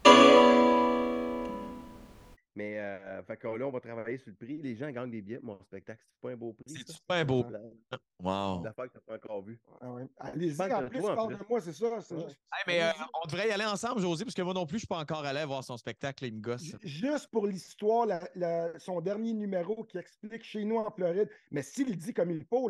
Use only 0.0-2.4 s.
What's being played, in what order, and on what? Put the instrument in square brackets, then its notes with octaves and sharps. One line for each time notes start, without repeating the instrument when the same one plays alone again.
[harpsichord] B3 C#4 E4 G#4 D5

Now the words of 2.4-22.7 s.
Mais euh, fait que là, on va travailler sur le prix. Les gens gagnent des billets. Mon spectacle, c'est pas un beau prix. C'est ça? super beau. La- Wow. L'affaire que tu n'as pas encore vue. Ah ouais. Allez-y, en plus, parle de moi, c'est ça. Hey, mais euh, on devrait y aller ensemble, José, parce que moi non plus, je ne suis pas encore allé voir son spectacle. Il me gosse. J- Juste pour l'histoire, son dernier numéro qui explique chez nous en Floride, mais s'il dit comme il faut,